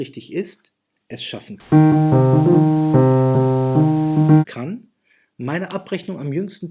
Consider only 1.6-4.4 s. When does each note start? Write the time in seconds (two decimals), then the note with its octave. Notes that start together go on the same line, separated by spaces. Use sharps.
1.72 D#3
1.92 D#3
2.12 C3
2.33 D#3
2.46 F3
2.53 D#3
2.94 C3
3.35 C3
3.75 D#3
4.16 D#3
4.29 D#3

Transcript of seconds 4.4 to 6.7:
kann, meine Abrechnung am jüngsten